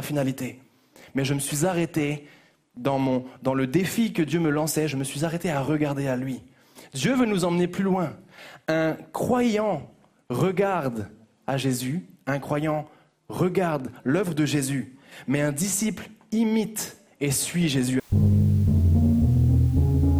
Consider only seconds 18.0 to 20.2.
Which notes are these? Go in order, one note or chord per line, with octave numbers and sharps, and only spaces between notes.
G2 D3 G#3
F2 D3 A3
A#3
E2 B2 B3
C4
E2 C#3 C#4
C#4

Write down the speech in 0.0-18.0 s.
finalité. Mais je me suis arrêté dans, mon, dans le défi que Dieu me lançait, je me suis arrêté à regarder à lui. Dieu veut nous emmener plus loin. Un croyant regarde à Jésus, un croyant regarde l'œuvre de Jésus, mais un disciple imite et suit Jésus.